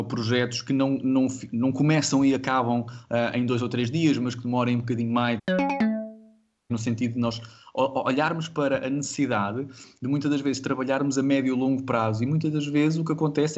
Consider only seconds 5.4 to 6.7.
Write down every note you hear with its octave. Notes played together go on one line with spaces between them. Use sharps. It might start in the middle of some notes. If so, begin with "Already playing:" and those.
F#3
C#4
C#4
A3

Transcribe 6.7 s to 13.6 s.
no sentido de nós olharmos para a necessidade de muitas das vezes trabalharmos a médio e longo prazo. E muitas das vezes o que acontece